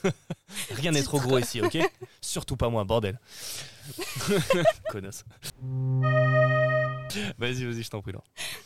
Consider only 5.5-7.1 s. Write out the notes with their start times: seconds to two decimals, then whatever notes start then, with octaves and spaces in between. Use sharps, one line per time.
5.60 C3
6.02 D#5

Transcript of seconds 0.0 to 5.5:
Rien n'est trop gros ici, ok Surtout pas moi, bordel. Connasse.